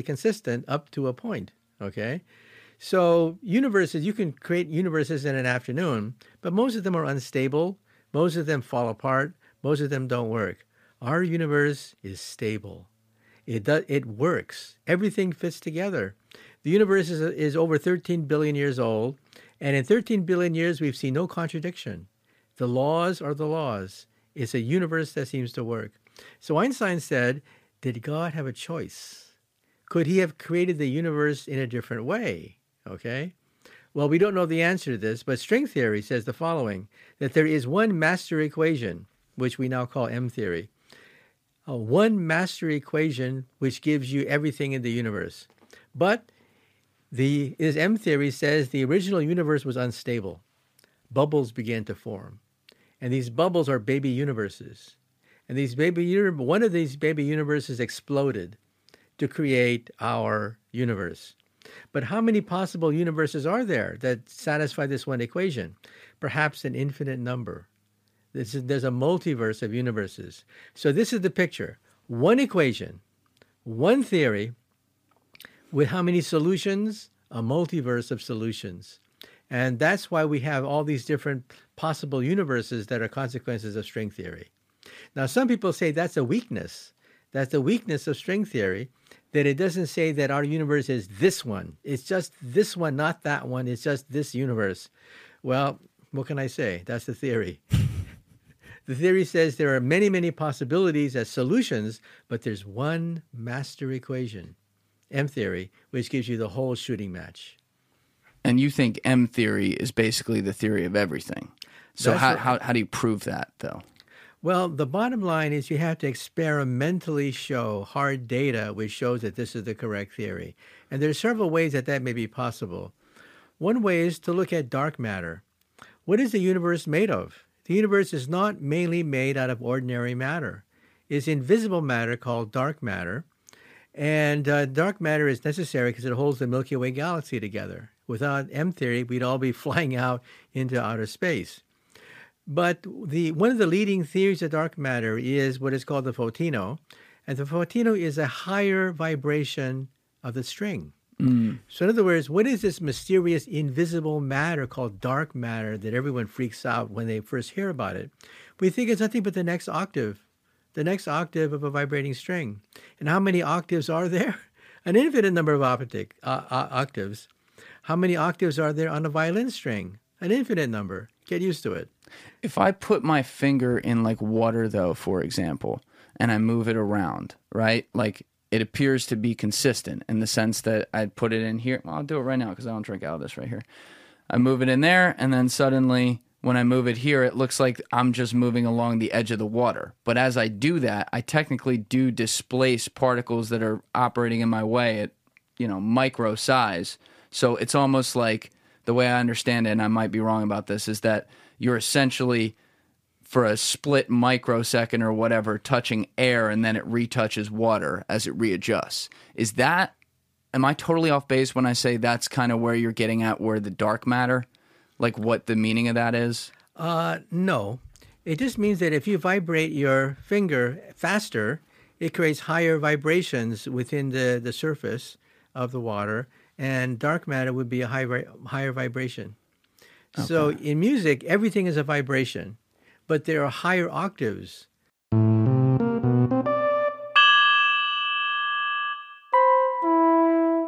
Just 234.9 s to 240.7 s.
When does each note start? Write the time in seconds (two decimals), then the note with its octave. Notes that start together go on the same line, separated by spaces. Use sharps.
235.12 A2
235.46 C3
235.80 A#3
236.03 B2
236.31 C4
236.46 D5
237.16 D6 F#6 G#6 E7 F#7 G7
239.34 C5 B5
239.84 E4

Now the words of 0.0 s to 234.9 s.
consistent up to a point. Okay, so universes you can create universes in an afternoon, but most of them are unstable. Most of them fall apart. Most of them don't work. Our universe is stable. It does. It works. Everything fits together. The universe is, is over 13 billion years old. And in 13 billion years, we've seen no contradiction. The laws are the laws. It's a universe that seems to work. So Einstein said, Did God have a choice? Could he have created the universe in a different way? Okay. Well, we don't know the answer to this, but string theory says the following that there is one master equation, which we now call M theory, uh, one master equation which gives you everything in the universe. But the his M theory says the original universe was unstable. Bubbles began to form, and these bubbles are baby universes. And these baby one of these baby universes exploded to create our universe. But how many possible universes are there that satisfy this one equation? Perhaps an infinite number. Is, there's a multiverse of universes. So this is the picture: one equation, one theory, with how many solutions? A multiverse of solutions. And that's why we have all these different possible universes that are consequences of string theory. Now, some people say that's a weakness. That's the weakness of string theory, that it doesn't say that our universe is this one. It's just this one, not that one. It's just this universe. Well, what can I say? That's the theory. the theory says there are many, many possibilities as solutions, but there's one master equation. M theory, which gives you the whole shooting match. And you think M theory is basically the theory of everything. So how, right. how, how do you prove that though? Well, the bottom line is you have to experimentally show hard data which shows that this is the correct theory. And there are several ways that that may be possible. One way is to look at dark matter. What is the universe made of? The universe is not mainly made out of ordinary matter. It's invisible matter called dark matter and uh, dark matter is necessary because it holds the Milky Way galaxy together. Without M theory, we'd all be flying out into outer space. But the one of the leading theories of dark matter is what is called the photino, and the photino is a higher vibration of the string. Mm. So, in other words, what is this mysterious invisible matter called dark matter that everyone freaks out when they first hear about it? We think it's nothing but the next octave the next octave of a vibrating string. And how many octaves are there? An infinite number of optic, uh, uh, octaves. How many octaves are there on a violin string? An infinite number. Get used to it. If I put my finger in like water, though, for example, and I move it around, right? Like it appears to be consistent in the sense that I'd put it in here. Well, I'll do it right now because I don't drink out of this right here. I move it in there, and then suddenly when I move it here, it looks like I'm just moving along the edge of the water. But as I do that, I technically do displace particles that are operating in my way at, you know, micro size. So it's almost like the way I understand it, and I might be wrong about this, is that you're essentially for a split microsecond or whatever touching air and then it retouches water as it readjusts. Is that am I totally off base when I say that's kind of where you're getting at where the dark matter like what the meaning of that is? Uh no. It just means that if you vibrate your finger faster, it creates higher vibrations within the, the surface of the water, and dark matter would be a high, higher vibration. Okay. So in music, everything is a vibration but there are higher octaves.